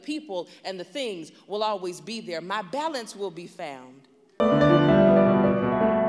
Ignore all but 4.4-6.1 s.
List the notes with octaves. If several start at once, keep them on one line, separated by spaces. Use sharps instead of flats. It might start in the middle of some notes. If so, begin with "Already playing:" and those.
Already playing: A3 B3 D5
D3
D5
F3
G3 E5
B3
D5
B2
B2 D5
B2
E5
A3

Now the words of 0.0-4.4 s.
people and the things will always be there. My balance will be found